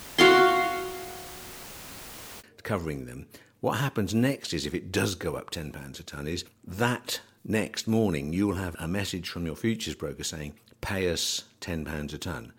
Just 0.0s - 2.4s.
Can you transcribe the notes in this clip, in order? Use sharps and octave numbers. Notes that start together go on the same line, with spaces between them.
F#4 F5 C6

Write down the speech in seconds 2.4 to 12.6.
covering them. What happens next is if it does go up £10 a tonne, is that next morning you'll have a message from your futures broker saying, pay us £10 a tonne.